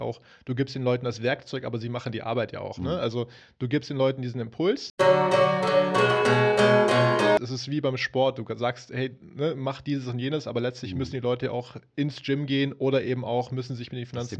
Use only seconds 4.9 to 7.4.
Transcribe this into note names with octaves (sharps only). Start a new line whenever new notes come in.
D3 F#3 F#4
D3 F#3 F#4
D3 F#3
B2 G#3 F#4
F#4
B2 G#3
B2 G#3
B2 G#3 F4
G#3 D#4